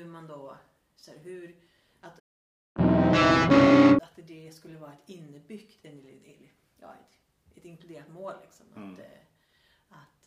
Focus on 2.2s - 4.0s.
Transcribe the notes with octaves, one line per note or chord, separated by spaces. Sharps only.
E2 B2 F#3 C4 D#4 E4
F#1 B1 E3
C2 G2 C#4 D4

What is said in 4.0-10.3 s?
att det skulle vara ett innebyggt, en, ja, ett, ett inkluderat mål liksom. Mm. Att, eh, att